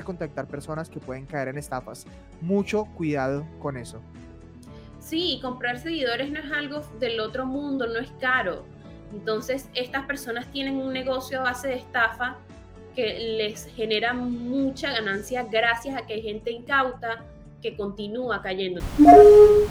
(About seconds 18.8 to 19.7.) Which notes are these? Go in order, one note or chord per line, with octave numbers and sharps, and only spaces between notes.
D4
F5
G#4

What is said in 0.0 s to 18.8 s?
contactar personas que pueden caer en estafas. Mucho cuidado con eso. Sí, comprar seguidores no es algo del otro mundo, no es caro. Entonces, estas personas tienen un negocio a base de estafa que les genera mucha ganancia gracias a que hay gente incauta que continúa cayendo.